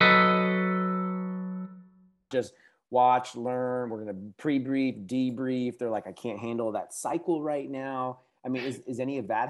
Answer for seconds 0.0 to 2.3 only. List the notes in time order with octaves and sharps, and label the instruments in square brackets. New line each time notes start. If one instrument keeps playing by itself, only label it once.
[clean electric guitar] F#3 A4 B4 D#5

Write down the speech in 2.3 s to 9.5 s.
just watch, learn, we're going to pre-brief, debrief. They're like, I can't handle that cycle right now. I mean, is, is any of that